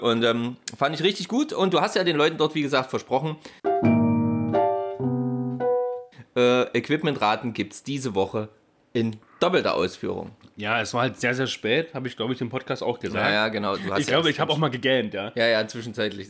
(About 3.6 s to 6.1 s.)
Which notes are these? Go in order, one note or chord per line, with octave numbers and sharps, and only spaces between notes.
G4 F5
G#1 A#2 A#3 D#4 E5 D7
G4 D5 F5 A5
C3 B3
B4 F#5